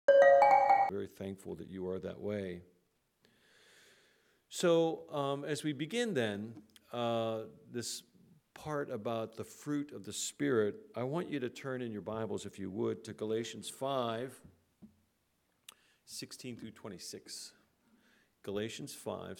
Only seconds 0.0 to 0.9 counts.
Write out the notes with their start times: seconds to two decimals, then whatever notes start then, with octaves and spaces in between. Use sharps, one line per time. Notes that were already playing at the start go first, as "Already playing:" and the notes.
0.08 C#5
0.22 F5
0.42 G#5
0.51 G5
0.70 G5